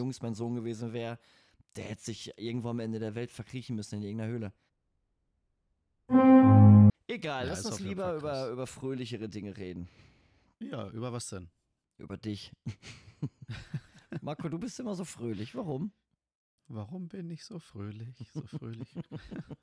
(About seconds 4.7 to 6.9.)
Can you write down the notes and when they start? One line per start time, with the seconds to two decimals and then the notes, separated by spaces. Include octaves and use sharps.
6.14 C4
6.45 G#2